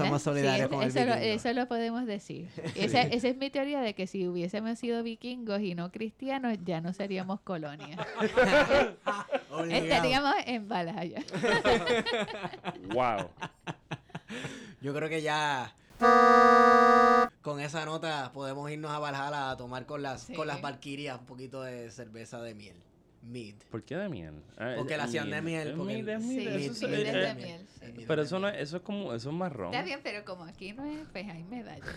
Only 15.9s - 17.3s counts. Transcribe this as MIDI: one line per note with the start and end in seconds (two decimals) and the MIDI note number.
16.01 17.24 58
16.01 17.24 59